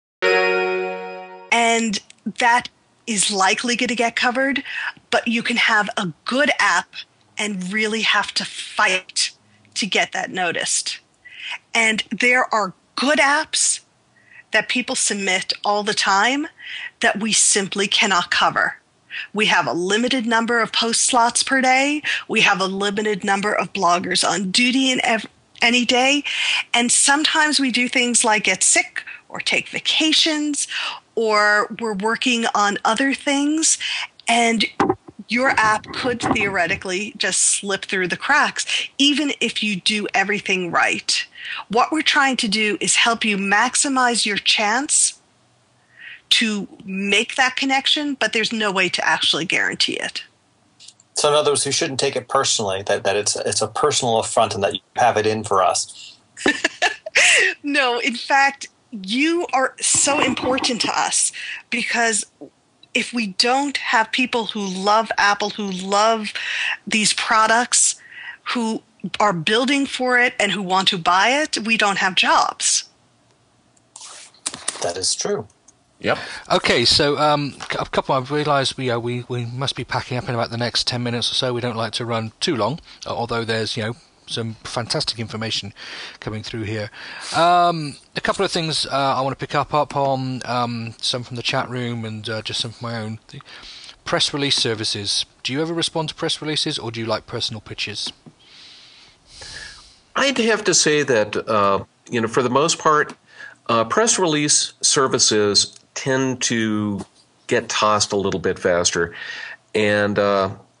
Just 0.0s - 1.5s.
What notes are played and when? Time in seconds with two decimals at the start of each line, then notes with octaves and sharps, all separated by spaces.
0.22 F#3 A#4 D#7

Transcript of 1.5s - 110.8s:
and that is likely going to get covered, but you can have a good app and really have to fight to get that noticed. And there are good apps that people submit all the time that we simply cannot cover. We have a limited number of post slots per day. We have a limited number of bloggers on duty in ev- any day. And sometimes we do things like get sick or take vacations or we're working on other things. And your app could theoretically just slip through the cracks, even if you do everything right. What we're trying to do is help you maximize your chance to make that connection, but there's no way to actually guarantee it. So, in other words, you shouldn't take it personally that, that it's it's a personal affront and that you have it in for us. no, in fact, you are so important to us because if we don't have people who love Apple, who love these products, who are building for it and who want to buy it, we don't have jobs. That is true. Yep. Okay, so um, a couple. I've realised we uh, we we must be packing up in about the next ten minutes or so. We don't like to run too long, although there's you know some fantastic information coming through here. Um, a couple of things uh, I want to pick up up on um, some from the chat room and uh, just some from my own. The press release services. Do you ever respond to press releases, or do you like personal pitches? I'd have to say that uh, you know, for the most part, uh, press release services tend to get tossed a little bit faster, and uh,